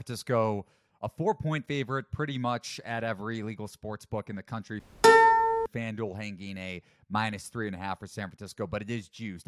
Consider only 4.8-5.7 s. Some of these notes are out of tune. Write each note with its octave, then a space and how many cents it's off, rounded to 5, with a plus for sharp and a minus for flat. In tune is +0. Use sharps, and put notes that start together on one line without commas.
A4 +45